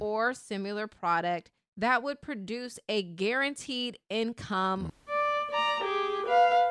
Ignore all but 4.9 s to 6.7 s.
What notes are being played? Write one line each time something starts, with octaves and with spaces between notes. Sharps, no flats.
D5
D5 A#5
G4 G#4
B4 F5